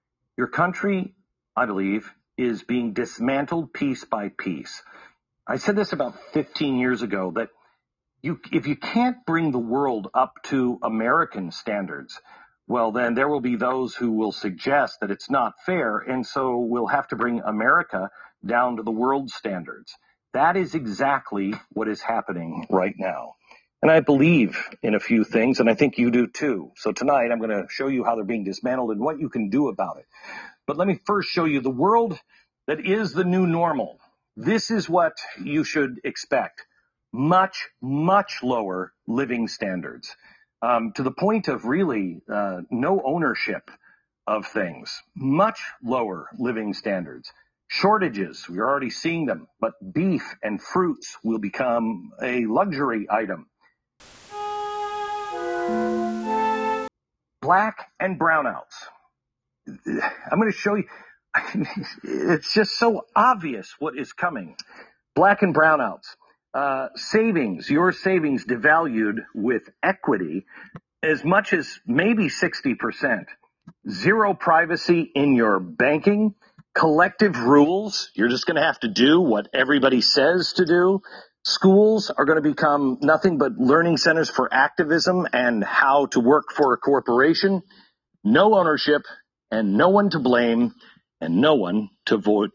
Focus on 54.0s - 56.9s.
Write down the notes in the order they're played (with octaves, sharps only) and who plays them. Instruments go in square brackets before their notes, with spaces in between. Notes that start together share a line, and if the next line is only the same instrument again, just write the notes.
[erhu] G#4
[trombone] F4 [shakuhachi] B4
[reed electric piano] A3
[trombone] C4 [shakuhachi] A4 [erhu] A5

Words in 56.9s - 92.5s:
Black and brownouts. I'm going to show you. it's just so obvious what is coming. Black and brownouts. Uh, savings, your savings devalued with equity as much as maybe 60% zero privacy in your banking, collective rules. You're just going to have to do what everybody says to do. Schools are going to become nothing but learning centers for activism and how to work for a corporation. No ownership and no one to blame and no one to vote,